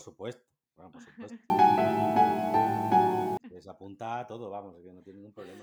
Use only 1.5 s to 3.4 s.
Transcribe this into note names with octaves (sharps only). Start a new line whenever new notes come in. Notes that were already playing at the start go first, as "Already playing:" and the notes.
Already playing: A2 F#3 G5 A5
F#5 G#5
A2 E5 F#5
A3 F#5 G#5
A2 G5 A5
F#3 F#5 G#5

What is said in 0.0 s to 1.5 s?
supuesto. Bueno, por supuesto.